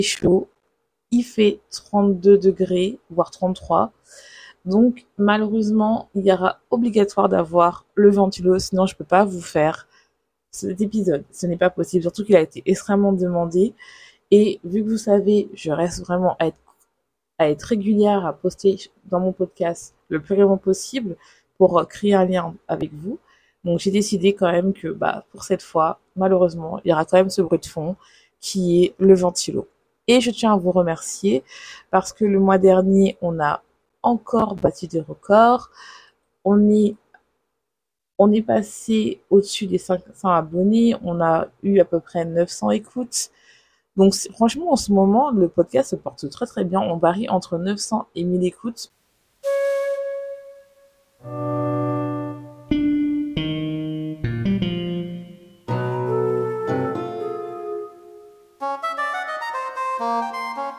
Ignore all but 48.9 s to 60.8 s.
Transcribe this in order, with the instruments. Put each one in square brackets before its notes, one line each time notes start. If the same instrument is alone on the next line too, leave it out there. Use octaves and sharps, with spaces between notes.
[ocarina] C#5
[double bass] B2 D4
[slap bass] D4
D#3
A#2
G3
F3
[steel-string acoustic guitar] B2 F#3 [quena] A#5
[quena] A4
[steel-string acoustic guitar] G2 C3 F#3
F4
[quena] G#4
[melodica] C#4
E5
D5
F#5
D#5
A#5
C5
C5
A#3
G5
C6
C#4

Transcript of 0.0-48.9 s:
chaud. Il fait 32 degrés, voire 33. Donc malheureusement, il y aura obligatoire d'avoir le ventilo, sinon je peux pas vous faire cet épisode. Ce n'est pas possible, surtout qu'il a été extrêmement demandé. Et vu que vous savez, je reste vraiment à être, à être régulière, à poster dans mon podcast le plus régulièrement possible pour créer un lien avec vous. Donc j'ai décidé quand même que bah, pour cette fois, malheureusement, il y aura quand même ce bruit de fond qui est le ventilo. Et je tiens à vous remercier parce que le mois dernier, on a encore battu des records. On est, passé au-dessus des 500 abonnés. On a eu à peu près 900 écoutes. Donc franchement, en ce moment, le podcast se porte très très bien. On varie entre 900 et 1000 écoutes.